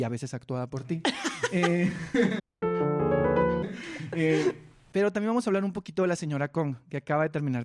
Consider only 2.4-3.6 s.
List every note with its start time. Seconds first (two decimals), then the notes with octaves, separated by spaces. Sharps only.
2.62 F3 A4
2.80 D3
2.99 D#2 G#4
3.11 C#5
3.18 D#2
3.24 B4
3.36 F3 B4